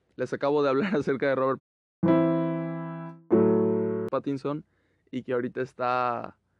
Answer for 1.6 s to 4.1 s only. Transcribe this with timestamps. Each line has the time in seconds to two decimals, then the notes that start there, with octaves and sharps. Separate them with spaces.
2.03 E3 C4 E4
3.31 A2 F#3 A3